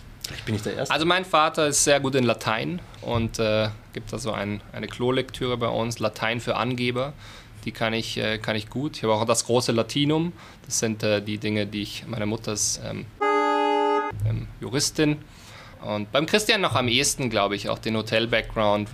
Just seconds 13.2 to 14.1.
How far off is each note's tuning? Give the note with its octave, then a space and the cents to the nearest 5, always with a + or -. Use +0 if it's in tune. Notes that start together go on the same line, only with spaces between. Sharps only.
D4 +0 G#4 +0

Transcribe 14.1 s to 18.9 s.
ähm, Juristin. Und beim Christian noch am ehesten, glaube ich, auch den Hotel-Background,